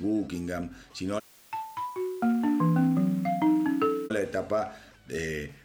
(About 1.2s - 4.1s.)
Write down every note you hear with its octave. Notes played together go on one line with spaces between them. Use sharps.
A5
B5
F#4
A#3
D4
E3
C4
F#3
F5
D#4
C#4
A4